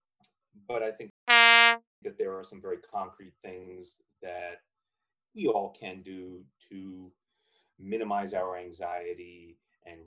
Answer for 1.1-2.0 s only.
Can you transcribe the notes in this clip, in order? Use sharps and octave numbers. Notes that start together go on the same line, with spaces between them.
A#3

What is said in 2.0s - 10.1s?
that there are some very concrete things that we all can do to minimize our anxiety and